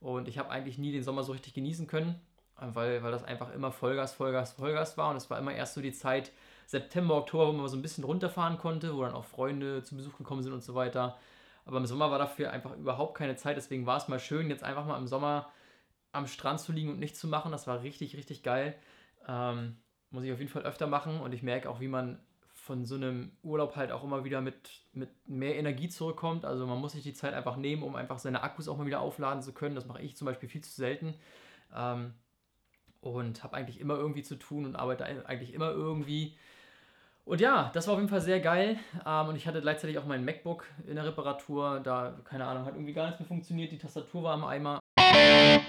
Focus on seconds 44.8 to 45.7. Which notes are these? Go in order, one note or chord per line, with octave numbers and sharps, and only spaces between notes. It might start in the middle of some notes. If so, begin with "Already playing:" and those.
D#2 F#4
A3 D4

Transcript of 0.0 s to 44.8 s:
Und ich habe eigentlich nie den Sommer so richtig genießen können, weil, weil das einfach immer Vollgas, Vollgas, Vollgas war. Und es war immer erst so die Zeit September, Oktober, wo man so ein bisschen runterfahren konnte, wo dann auch Freunde zu Besuch gekommen sind und so weiter. Aber im Sommer war dafür einfach überhaupt keine Zeit. Deswegen war es mal schön, jetzt einfach mal im Sommer am Strand zu liegen und nichts zu machen. Das war richtig, richtig geil. Ähm, muss ich auf jeden Fall öfter machen. Und ich merke auch, wie man von so einem Urlaub halt auch immer wieder mit, mit mehr Energie zurückkommt. Also man muss sich die Zeit einfach nehmen, um einfach seine Akkus auch mal wieder aufladen zu können. Das mache ich zum Beispiel viel zu selten. Ähm, und habe eigentlich immer irgendwie zu tun und arbeite eigentlich immer irgendwie. Und ja, das war auf jeden Fall sehr geil. Ähm, und ich hatte gleichzeitig auch mein MacBook in der Reparatur. Da, keine Ahnung, hat irgendwie gar nichts mehr funktioniert. Die Tastatur war im Eimer.